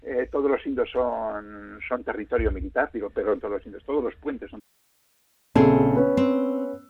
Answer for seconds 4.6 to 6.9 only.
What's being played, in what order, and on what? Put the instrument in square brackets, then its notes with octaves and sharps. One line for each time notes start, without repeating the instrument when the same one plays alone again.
[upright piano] A#1 C#3 A4 [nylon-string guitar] C4 G#4
[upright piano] B3 C#4
[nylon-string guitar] C4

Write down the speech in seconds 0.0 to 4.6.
todos los indos son, son territorio militar, digo, perdón, todos los todos los puentes son